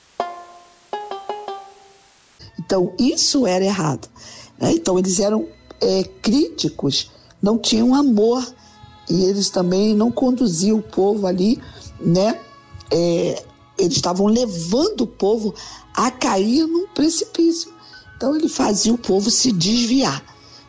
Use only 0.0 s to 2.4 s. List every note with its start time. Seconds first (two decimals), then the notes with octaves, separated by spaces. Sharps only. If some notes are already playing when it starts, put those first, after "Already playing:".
0.20 F4
0.93 G#4
1.11 G4
1.29 G#4
1.48 G4